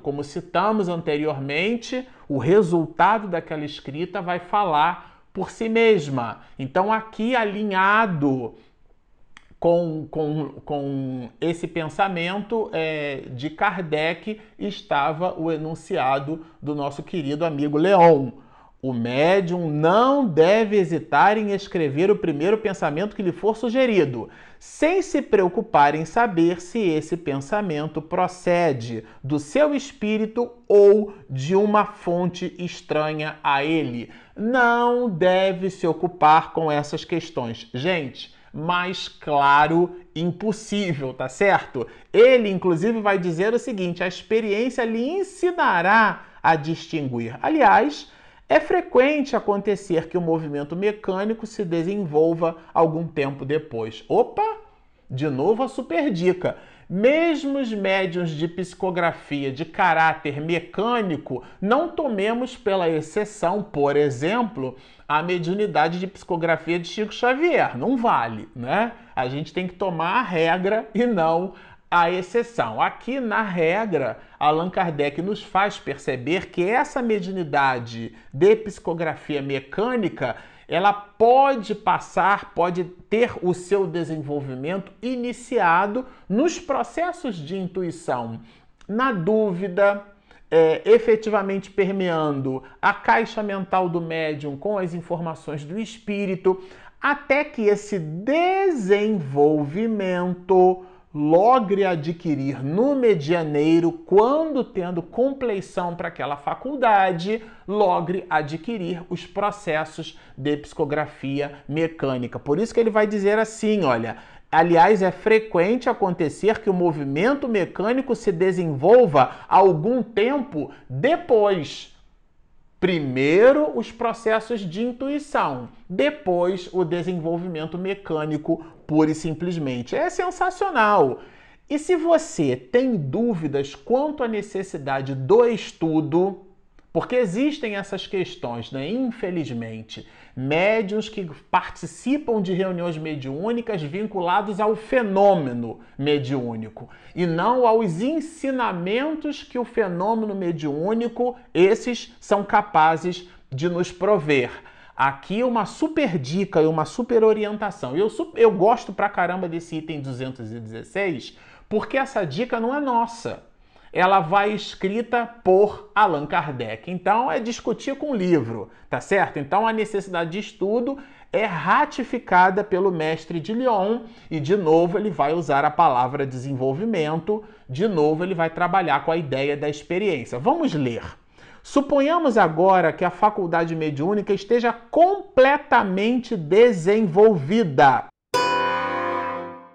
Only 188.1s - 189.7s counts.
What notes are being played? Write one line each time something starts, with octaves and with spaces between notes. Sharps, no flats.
G2 F3 C4 B4